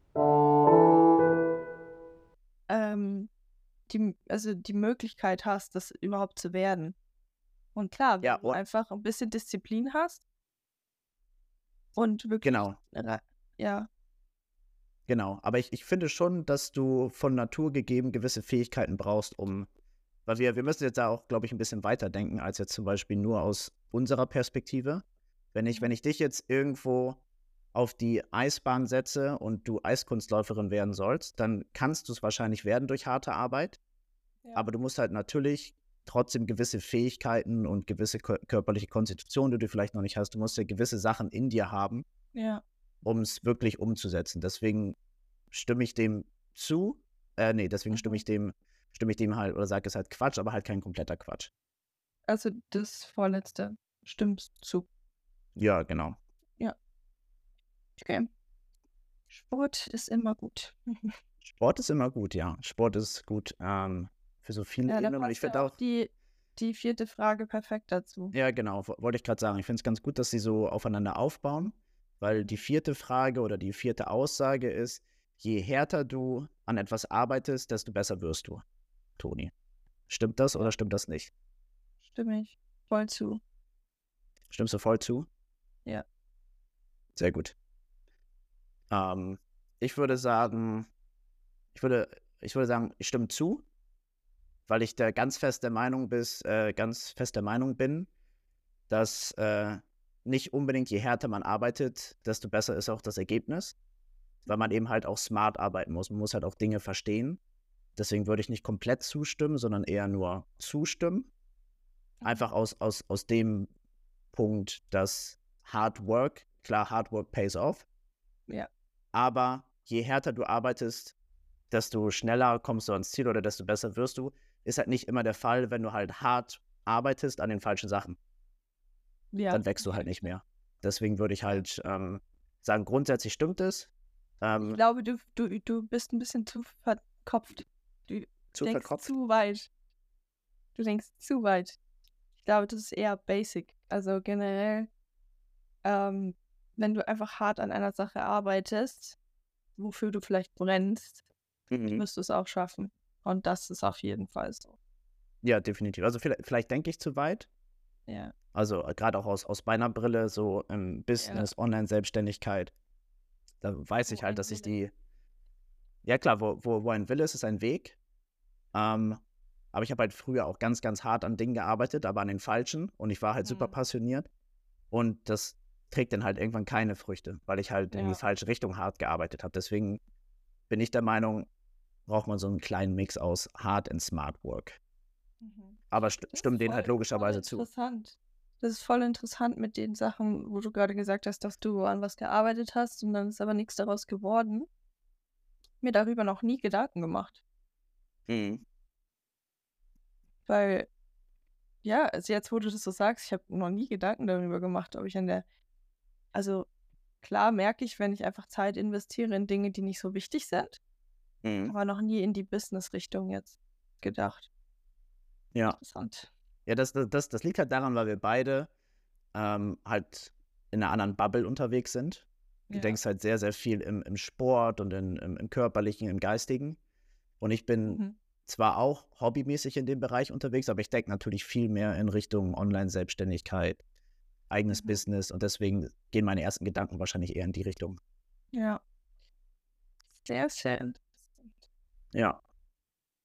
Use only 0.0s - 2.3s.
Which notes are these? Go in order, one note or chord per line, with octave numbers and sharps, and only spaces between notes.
D3 E5
E3 A4
B4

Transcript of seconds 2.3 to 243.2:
ähm, die, also die Möglichkeit hast, das überhaupt zu werden. Und klar, wenn ja, du einfach ein bisschen Disziplin hast und wirklich. Genau. Ja. Genau, aber ich, ich finde schon, dass du von Natur gegeben gewisse Fähigkeiten brauchst, um weil wir, wir müssen jetzt da auch, glaube ich, ein bisschen weiterdenken, als jetzt zum Beispiel nur aus unserer Perspektive. Wenn ich, wenn ich dich jetzt irgendwo auf die Eisbahn setze und du Eiskunstläuferin werden sollst, dann kannst du es wahrscheinlich werden durch harte Arbeit. Ja. Aber du musst halt natürlich trotzdem gewisse Fähigkeiten und gewisse körperliche Konstitution, die du vielleicht noch nicht hast. Du musst ja gewisse Sachen in dir haben, ja. um es wirklich umzusetzen. Deswegen stimme ich dem zu. Äh, nee, deswegen stimme ich dem stimme ich dem halt oder sage es halt Quatsch, aber halt kein kompletter Quatsch. Also das vorletzte stimmst zu. Ja, genau. Ja. Okay. Sport ist immer gut. Sport ist immer gut, ja. Sport ist gut ähm, für so viele ja, Ebenen. Und ich finde auch die, die vierte Frage perfekt dazu. Ja, genau. Wollte ich gerade sagen. Ich finde es ganz gut, dass sie so aufeinander aufbauen, weil die vierte Frage oder die vierte Aussage ist, je härter du an etwas arbeitest, desto besser wirst du. Toni. Stimmt das oder stimmt das nicht? Stimme ich voll zu. Stimmst du voll zu? Ja. Sehr gut. Ähm, ich würde sagen, ich würde, ich würde sagen, ich stimme zu, weil ich da ganz fest der Meinung bis, äh, ganz fest der Meinung bin, dass äh, nicht unbedingt je härter man arbeitet, desto besser ist auch das Ergebnis, weil man eben halt auch smart arbeiten muss. Man muss halt auch Dinge verstehen Deswegen würde ich nicht komplett zustimmen, sondern eher nur zustimmen. Einfach aus, aus, aus dem Punkt, dass Hard Work, klar, Hard Work pays off. Ja. Aber je härter du arbeitest, desto schneller kommst du ans Ziel oder desto besser wirst du. Ist halt nicht immer der Fall, wenn du halt hart arbeitest an den falschen Sachen. Ja. Dann wächst du halt nicht mehr. Deswegen würde ich halt ähm, sagen, grundsätzlich stimmt es. Ähm, ich glaube, du, du, du bist ein bisschen zu verkopft. Du zu denkst verkopft? zu weit. Du denkst zu weit. Ich glaube, das ist eher basic. Also generell, ähm, wenn du einfach hart an einer Sache arbeitest, wofür du vielleicht brennst, mhm. wirst du es auch schaffen. Und das ist auf jeden Fall so. Ja, definitiv. Also vielleicht, vielleicht denke ich zu weit. Ja. Also äh, gerade auch aus, aus meiner Brille, so im Business, ja. Online-Selbstständigkeit. Da weiß wo ich halt, dass ich die. Ja, klar, wo, wo, wo ein Wille ist, ist ein Weg. Ähm, aber ich habe halt früher auch ganz, ganz hart an Dingen gearbeitet, aber an den falschen. Und ich war halt mhm. super passioniert. Und das trägt dann halt irgendwann keine Früchte, weil ich halt ja. in die falsche Richtung hart gearbeitet habe. Deswegen bin ich der Meinung, braucht man so einen kleinen Mix aus Hard und Smart Work. Mhm. Aber st stimmt denen halt logischerweise zu. Interessant. Das ist voll interessant mit den Sachen, wo du gerade gesagt hast, dass du an was gearbeitet hast und dann ist aber nichts daraus geworden. Mir darüber noch nie Gedanken gemacht. Mhm. Weil, ja, also jetzt, wo du das so sagst, ich habe noch nie Gedanken darüber gemacht, ob ich an der. Also, klar merke ich, wenn ich einfach Zeit investiere in Dinge, die nicht so wichtig sind, mhm. aber noch nie in die Business-Richtung jetzt gedacht. Ja. Interessant. Ja, das, das, das liegt halt daran, weil wir beide ähm, halt in einer anderen Bubble unterwegs sind. Du ja. denkst halt sehr, sehr viel im, im Sport und in, im, im Körperlichen, im Geistigen. Und ich bin mhm. Zwar auch hobbymäßig in dem Bereich unterwegs, aber ich denke natürlich viel mehr in Richtung Online-Selbstständigkeit, eigenes mhm. Business und deswegen gehen meine ersten Gedanken wahrscheinlich eher in die Richtung. Ja. Sehr schön. Ja.